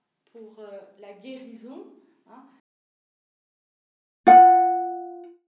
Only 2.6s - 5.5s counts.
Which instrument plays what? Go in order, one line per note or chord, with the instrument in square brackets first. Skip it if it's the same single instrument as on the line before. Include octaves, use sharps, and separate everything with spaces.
[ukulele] F4 F#5